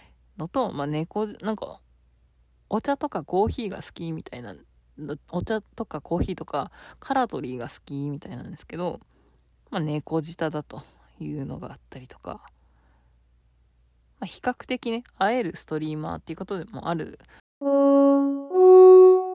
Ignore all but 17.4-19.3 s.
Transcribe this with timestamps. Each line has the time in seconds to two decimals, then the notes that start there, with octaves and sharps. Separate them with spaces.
17.63 C#4
18.52 F#4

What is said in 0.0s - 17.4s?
のと、まあ、猫、なんか、お茶とかコーヒーが好きみたいな、お茶とかコーヒーとか、カラトリーが好きみたいなんですけど、まあ、猫舌だというのがあったりとか、まあ、比較的ね、会えるストリーマーっていうことでもある、